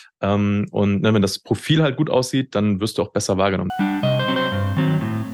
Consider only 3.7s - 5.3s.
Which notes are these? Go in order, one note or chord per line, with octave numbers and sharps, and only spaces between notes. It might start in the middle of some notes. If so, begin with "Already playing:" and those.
Already playing: F#5
G3 D4
C3 D#5
C5
F#3 C4
C5
G2
D#3 F#3 C4
A2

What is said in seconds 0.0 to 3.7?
Ähm, und ne, wenn das Profil halt gut aussieht, dann wirst du auch besser wahrgenommen.